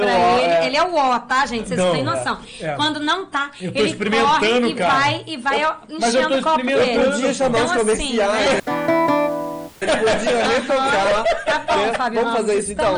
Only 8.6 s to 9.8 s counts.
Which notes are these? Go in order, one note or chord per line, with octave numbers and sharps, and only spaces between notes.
E3 B3 D4
E4
D4